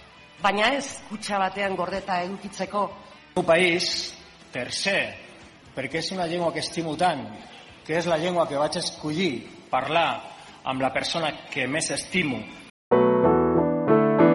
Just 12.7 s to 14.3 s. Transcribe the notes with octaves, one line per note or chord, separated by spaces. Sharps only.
B2 F#3 A3 F#4 B4
E2 E3 B3 F#4 A4
E3 B3 D4
D3 A3 E4 A4
E3 B3 D4